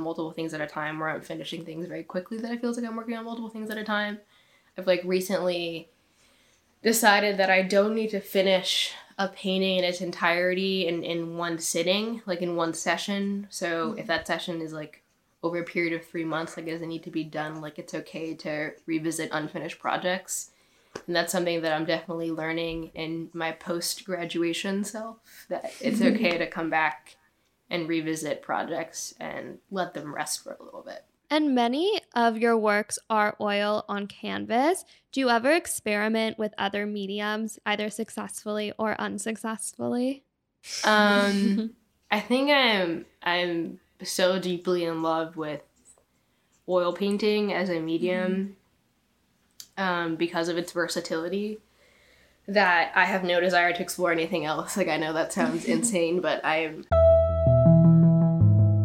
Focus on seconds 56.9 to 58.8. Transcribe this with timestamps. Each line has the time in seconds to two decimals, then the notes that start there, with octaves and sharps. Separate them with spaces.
56.91 E2 E5
57.10 E2
57.29 E2
57.47 B2
57.66 E3
57.84 E3
58.03 E3
58.21 E3
58.41 G#2
58.59 G#2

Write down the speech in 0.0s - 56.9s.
multiple things at a time where I'm finishing things very quickly that it feels like I'm working on multiple things at a time. I've like recently decided that I don't need to finish a painting in its entirety in, in one sitting, like in one session. So mm-hmm. if that session is like over a period of three months, like it doesn't need to be done. Like it's okay to revisit unfinished projects and that's something that I'm definitely learning in my post graduation self that it's okay to come back and revisit projects and let them rest for a little bit. And many of your works are oil on canvas. Do you ever experiment with other mediums, either successfully or unsuccessfully? Um, I think I'm I'm so deeply in love with oil painting as a medium. Um, because of its versatility that I have no desire to explore anything else. Like I know that sounds insane, but I'm